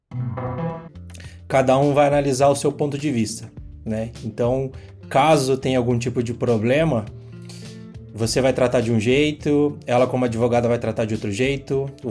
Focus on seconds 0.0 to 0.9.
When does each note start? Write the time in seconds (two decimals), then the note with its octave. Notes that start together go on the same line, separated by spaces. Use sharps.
0.11 B2
0.20 A2
0.29 F#2
0.37 B2
0.46 C#3
0.58 E3
0.69 E3